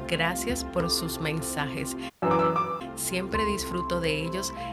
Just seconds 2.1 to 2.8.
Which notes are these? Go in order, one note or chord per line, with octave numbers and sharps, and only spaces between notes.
F#2 E3 E6
D6
E6
D6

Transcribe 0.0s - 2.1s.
Gracias por sus mensajes.